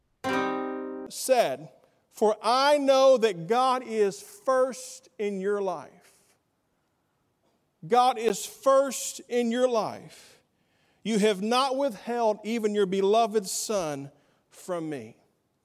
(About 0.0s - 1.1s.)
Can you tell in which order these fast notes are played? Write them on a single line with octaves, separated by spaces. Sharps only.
C4 G3 D#4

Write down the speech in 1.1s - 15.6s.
said, For I know that God is first in your life. God is first in your life. You have not withheld even your beloved son from me.